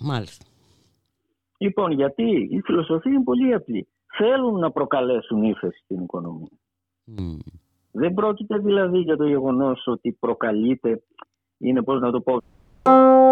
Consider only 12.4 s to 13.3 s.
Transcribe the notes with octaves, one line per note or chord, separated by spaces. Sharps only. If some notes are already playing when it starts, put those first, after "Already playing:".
C4